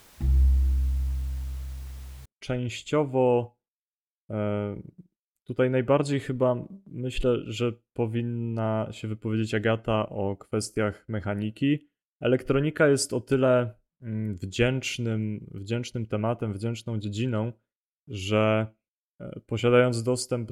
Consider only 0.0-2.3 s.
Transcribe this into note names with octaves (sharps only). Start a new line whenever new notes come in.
C2 E4